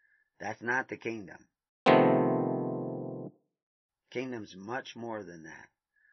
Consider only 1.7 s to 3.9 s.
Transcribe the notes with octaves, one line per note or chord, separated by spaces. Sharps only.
C3 D#3 F3 A3 B3 C4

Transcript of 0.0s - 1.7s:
That's not the kingdom.